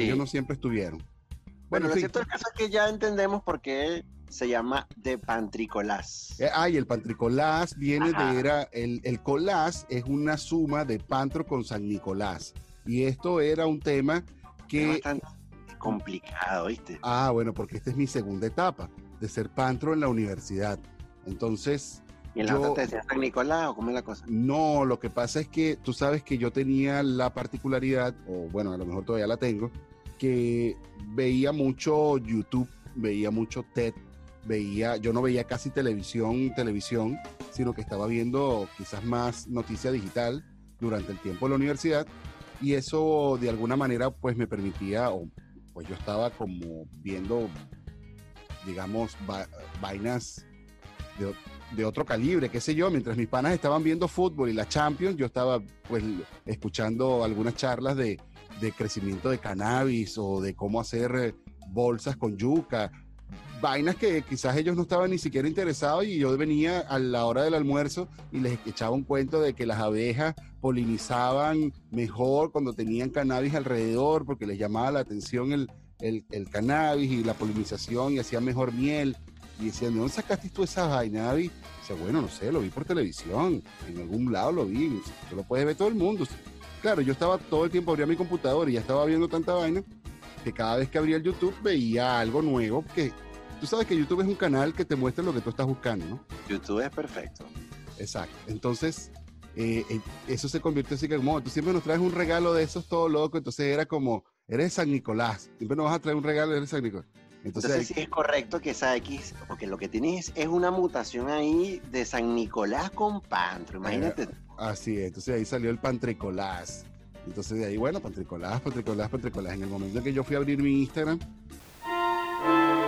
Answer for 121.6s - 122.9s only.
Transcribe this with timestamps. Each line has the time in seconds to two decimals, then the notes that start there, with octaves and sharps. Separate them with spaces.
121.84 F4 A#5
122.41 D3 E4 C5 E5 A5